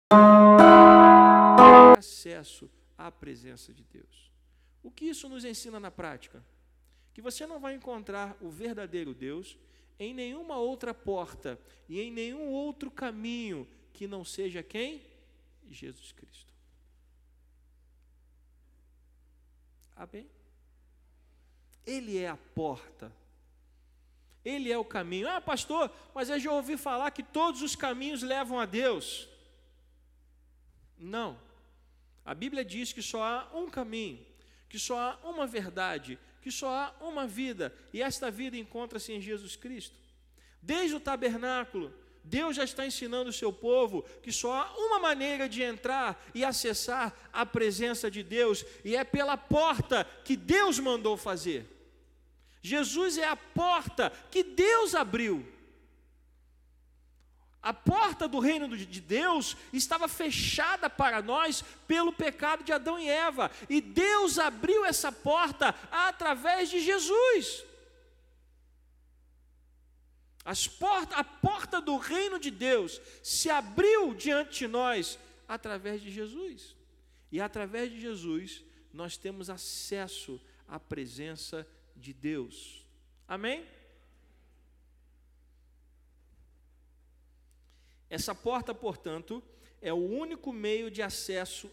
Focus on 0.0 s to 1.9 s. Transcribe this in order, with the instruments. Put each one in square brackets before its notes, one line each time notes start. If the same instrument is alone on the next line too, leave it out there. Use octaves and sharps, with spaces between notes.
[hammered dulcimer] G#3
E4 F#5
B3 G#4 C6